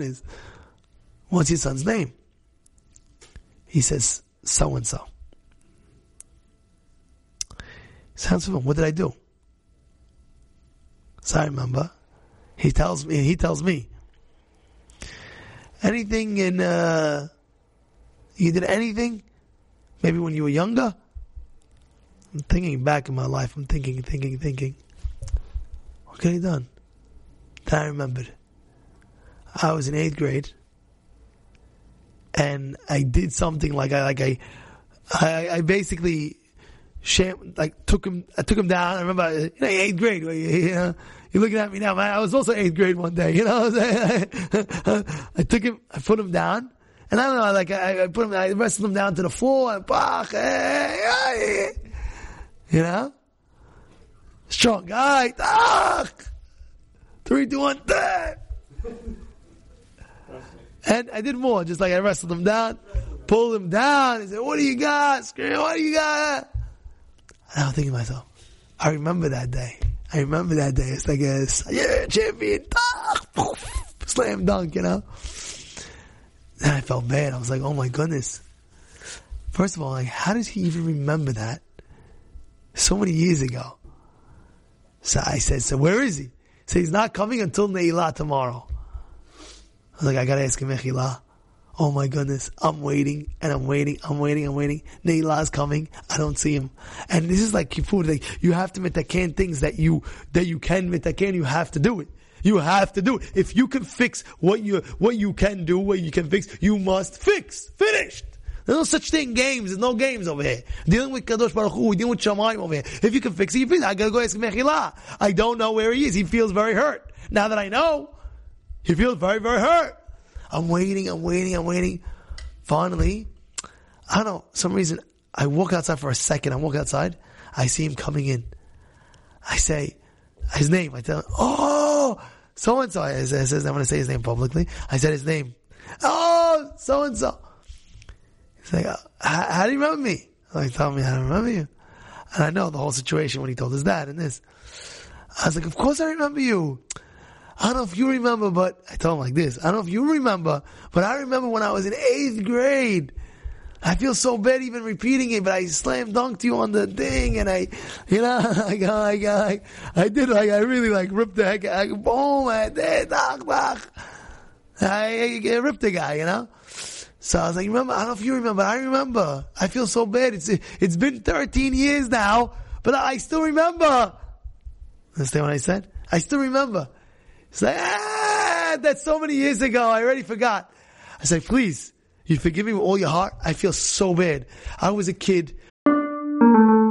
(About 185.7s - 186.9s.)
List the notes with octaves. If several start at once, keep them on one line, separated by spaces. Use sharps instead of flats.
D4
A#3
A3
A3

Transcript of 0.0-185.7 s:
is. What's your son's name? He says, so and so. Sounds familiar. What did I do? So I remember. He tells me, he tells me, anything in, uh, you did anything? Maybe when you were younger? I'm thinking back in my life, I'm thinking, thinking, thinking. What could I done? Then I remembered. I was in eighth grade, and I did something like I, like I, I, I basically sham, like took him, I took him down. I remember, you know, eighth grade. You, know, you're looking at me now. Man, I was also eighth grade one day. You know, I took him, I put him down, and I don't know, like I, I put him, I wrestled him down to the floor, and bah, hey, hey, you know, strong guy. Ah, three, two, one, that. And I did more, just like I wrestled him down, pulled him down. He said, "What do you got, Scream? What do you got?" And I was thinking to myself, I remember that day. I remember that day. It's like a yeah, champion, ah, slam dunk, you know. Then I felt bad. I was like, "Oh my goodness." First of all, like, how does he even remember that? So many years ago. So I said, "So where is he?" So he's not coming until Ne'ilah tomorrow. I was like, I gotta ask him Mechila. Oh my goodness, I'm waiting and I'm waiting, I'm waiting, I'm waiting. Neilah's coming, I don't see him. And this is like Kippur, like you have to mitaken things that you, that you can mitaken, you have to do it. You have to do it. If you can fix what you, what you can do, what you can fix, you must fix. Finished. There's no such thing games. There's no games over here. Dealing with Kadosh Baruch Hu, dealing with Shamayim over here. If you can fix it, you fix it. I gotta go ask Mechila. I don't know where he is. He feels very hurt. Now that I know, he feels very, very hurt. I'm waiting, I'm waiting, I'm waiting. Finally, I don't know, some reason, I walk outside for a second, I walk outside, I see him coming in. I say, his name, I tell him, oh, so and so, I says, I'm going to say his name publicly. I said his name. Oh, so and so. He's like, how do you remember me? I'm like, tell me how to remember you. And I know the whole situation when he told his dad and this. I was like, of course I remember you. I don't know if you remember, but I told him like this. I don't know if you remember, but I remember when I was in eighth grade. I feel so bad even repeating it, but I slam dunked you on the thing, and I, you know, I got, I got, I, I did like I really like ripped the heck, I boom, I did, knock, knock. I, I ripped the guy, you know. So I was like, remember? I don't know if you remember. I remember. I feel so bad. It's it's been 13 years now, but I still remember. Understand what I said? I still remember. It's like, ah, that's so many years ago. I already forgot. I said, please, you forgive me with all your heart. I feel so bad. I was a kid.